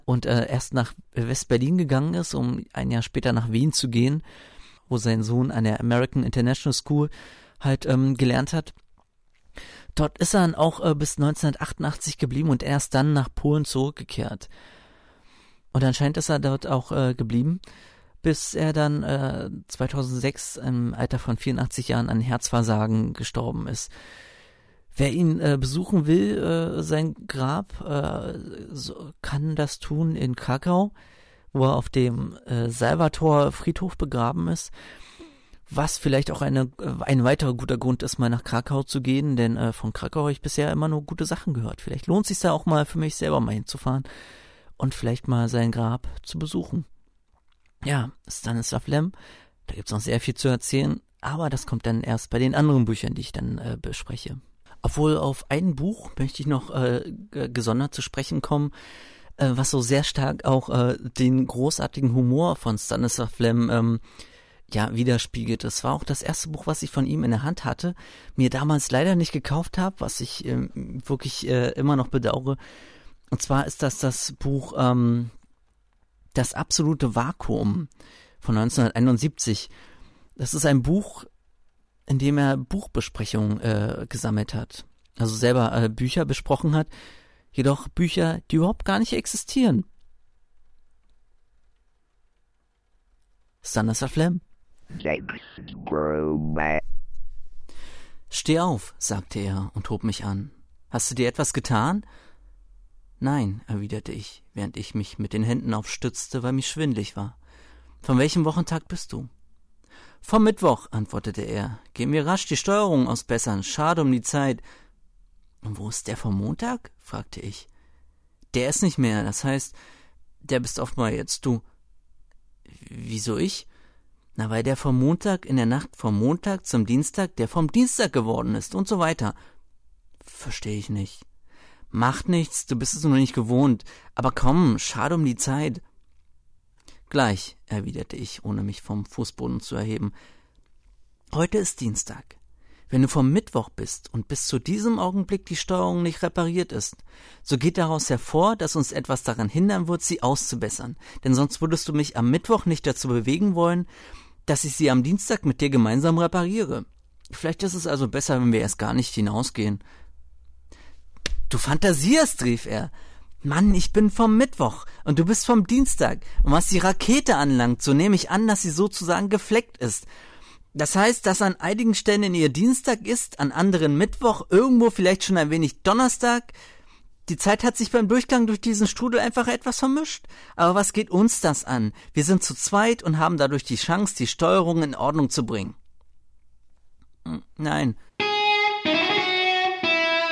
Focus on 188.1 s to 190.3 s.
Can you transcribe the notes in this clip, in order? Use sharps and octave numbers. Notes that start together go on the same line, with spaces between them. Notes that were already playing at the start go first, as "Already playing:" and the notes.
G#4
D#4
E4
F#4
G#4
F#4
E4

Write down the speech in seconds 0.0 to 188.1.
und äh, erst nach West-Berlin gegangen ist, um ein Jahr später nach Wien zu gehen, wo sein Sohn an der American International School halt ähm, gelernt hat. Dort ist er dann auch äh, bis 1988 geblieben und erst dann nach Polen zurückgekehrt. Und anscheinend ist er dort auch äh, geblieben, bis er dann äh, 2006 im Alter von 84 Jahren an Herzversagen gestorben ist. Wer ihn äh, besuchen will, äh, sein Grab, äh, so, kann das tun in Krakau, wo er auf dem äh, Salvator Friedhof begraben ist. Was vielleicht auch eine, äh, ein weiterer guter Grund ist, mal nach Krakau zu gehen, denn äh, von Krakau habe ich bisher immer nur gute Sachen gehört. Vielleicht lohnt es sich da auch mal für mich selber mal hinzufahren und vielleicht mal sein Grab zu besuchen. Ja, Stanislav Lem, da gibt's noch sehr viel zu erzählen, aber das kommt dann erst bei den anderen Büchern, die ich dann äh, bespreche. Obwohl auf ein Buch möchte ich noch äh, gesondert zu sprechen kommen, äh, was so sehr stark auch äh, den großartigen Humor von Stanislav Lem ähm, ja widerspiegelt. Das war auch das erste Buch, was ich von ihm in der Hand hatte, mir damals leider nicht gekauft habe, was ich äh, wirklich äh, immer noch bedauere. Und zwar ist das das Buch ähm, Das absolute Vakuum von 1971. Das ist ein Buch, in dem er Buchbesprechungen äh, gesammelt hat. Also selber äh, Bücher besprochen hat, jedoch Bücher, die überhaupt gar nicht existieren. Stanislav Flem. Steh auf, sagte er und hob mich an. Hast du dir etwas getan? Nein, erwiderte ich, während ich mich mit den Händen aufstützte, weil mich schwindlig war. Von welchem Wochentag bist du? Vom Mittwoch, antwortete er. Gehen wir rasch die Steuerung ausbessern. Schade um die Zeit. Und wo ist der vom Montag? fragte ich. Der ist nicht mehr, das heißt, der bist mal jetzt du. Wieso ich? Na, weil der vom Montag in der Nacht vom Montag zum Dienstag der vom Dienstag geworden ist und so weiter. Verstehe ich nicht. Macht nichts, du bist es noch nicht gewohnt. Aber komm, schade um die Zeit. Gleich, erwiderte ich, ohne mich vom Fußboden zu erheben. Heute ist Dienstag. Wenn du vom Mittwoch bist und bis zu diesem Augenblick die Steuerung nicht repariert ist, so geht daraus hervor, dass uns etwas daran hindern wird, sie auszubessern. Denn sonst würdest du mich am Mittwoch nicht dazu bewegen wollen, dass ich sie am Dienstag mit dir gemeinsam repariere. Vielleicht ist es also besser, wenn wir erst gar nicht hinausgehen. Du fantasierst, rief er. Mann, ich bin vom Mittwoch und du bist vom Dienstag. Und was die Rakete anlangt, so nehme ich an, dass sie sozusagen gefleckt ist. Das heißt, dass an einigen Stellen in ihr Dienstag ist, an anderen Mittwoch, irgendwo vielleicht schon ein wenig Donnerstag. Die Zeit hat sich beim Durchgang durch diesen Strudel einfach etwas vermischt. Aber was geht uns das an? Wir sind zu zweit und haben dadurch die Chance, die Steuerung in Ordnung zu bringen. Hm, nein,